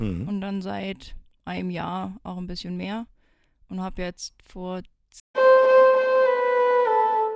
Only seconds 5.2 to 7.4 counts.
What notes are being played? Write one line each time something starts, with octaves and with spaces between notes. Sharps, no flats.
C5
C5
C5
B4
A4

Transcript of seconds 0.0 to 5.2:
Mhm. Und dann seit einem Jahr auch ein bisschen mehr. Und habe jetzt vor